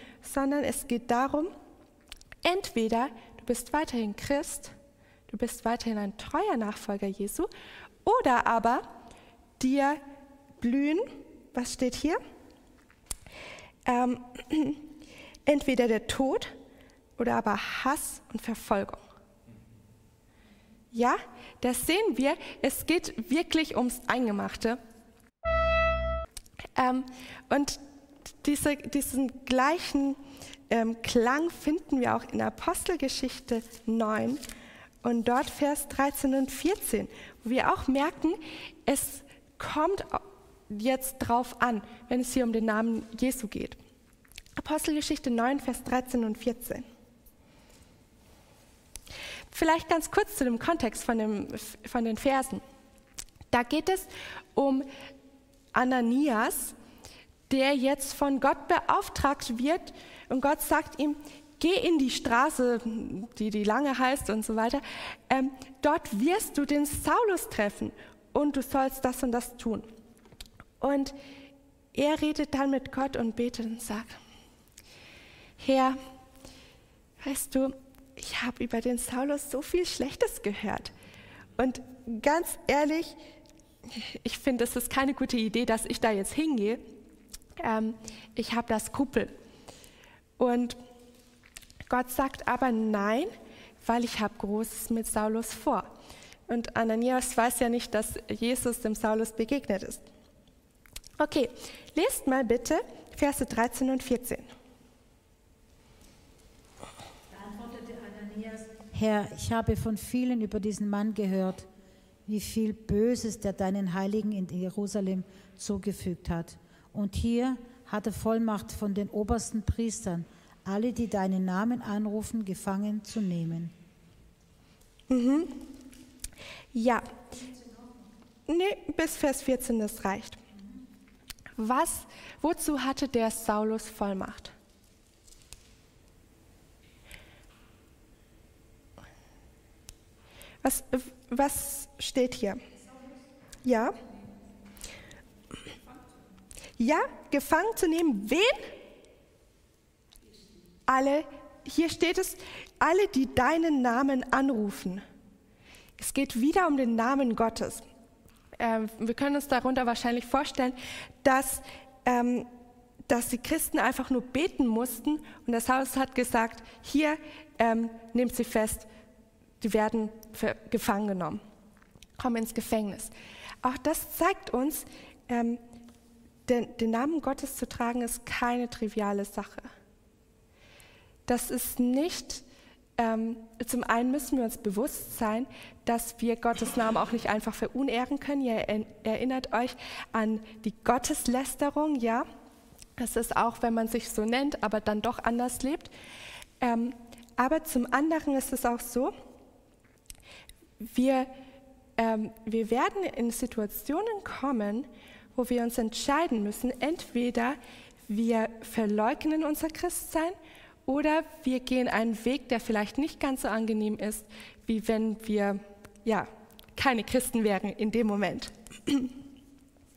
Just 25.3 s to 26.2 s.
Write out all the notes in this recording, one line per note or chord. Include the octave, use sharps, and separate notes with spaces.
B1 E5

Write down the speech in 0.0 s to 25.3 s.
sondern es geht darum, entweder du bist weiterhin Christ, du bist weiterhin ein treuer Nachfolger Jesu, oder aber dir blühen, was steht hier? Ähm, entweder der Tod oder aber Hass und Verfolgung. Ja, das sehen wir. Es geht wirklich ums Eingemachte.